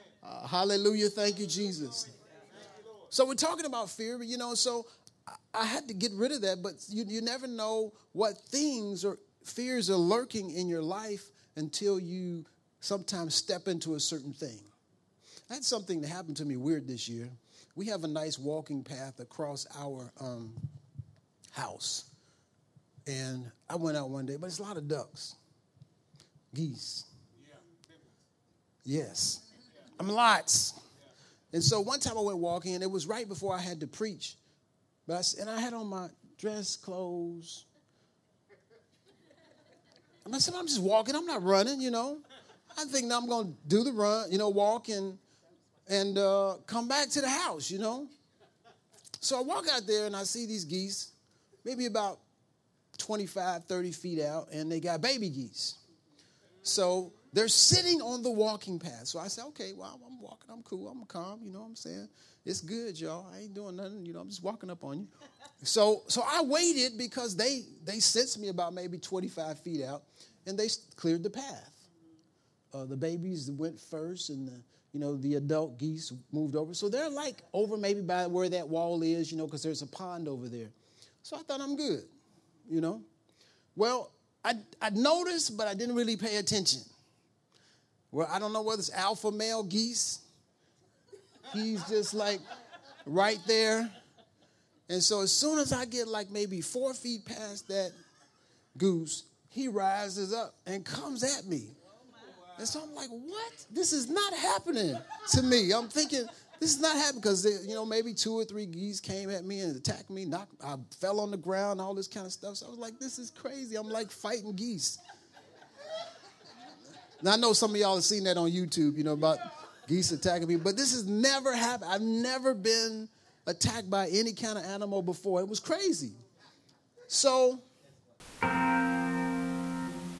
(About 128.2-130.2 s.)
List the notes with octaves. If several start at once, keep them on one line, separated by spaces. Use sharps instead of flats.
F3 C4 A#4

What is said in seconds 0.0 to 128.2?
Uh, hallelujah. Thank you, Jesus. So we're talking about fear, you know, so I had to get rid of that, but you, you never know what things or fears are lurking in your life until you sometimes step into a certain thing. I had something that happened to me weird this year. We have a nice walking path across our um, house. And I went out one day, but it's a lot of ducks, geese. Yes. I'm lots. And so one time I went walking, and it was right before I had to preach. But I, and I had on my dress clothes. And I said, I'm just walking. I'm not running, you know. I think now I'm going to do the run, you know, walk and and uh, come back to the house, you know. So I walk out there and I see these geese, maybe about 25, 30 feet out, and they got baby geese. So they're sitting on the walking path. So I said, okay, well, I'm walking, I'm cool, I'm calm, you know what I'm saying? It's good, y'all. I ain't doing nothing, you know, I'm just walking up on you. So so I waited because they they sensed me about maybe 25 feet out, and they cleared the path. Uh, the babies went first, and the you know, the adult geese moved over. So they're like over maybe by where that wall is, you know, because there's a pond over there. So I thought I'm good. you know. Well, I, I noticed, but I didn't really pay attention. Well, I don't know whether it's alpha male geese. He's just like right there. And so as soon as I get like maybe four feet past that goose, he rises up and comes at me. And so I'm like, what? This is not happening to me. I'm thinking, this is not happening because, you know, maybe two or three geese came at me and attacked me. Knocked, I fell on the ground, all this kind of stuff. So I was like, this is crazy. I'm like fighting geese. Now, I know some of y'all have seen that on YouTube, you know, about geese attacking me, but this has never happened. I've never been attacked by any kind of animal before. It was crazy. So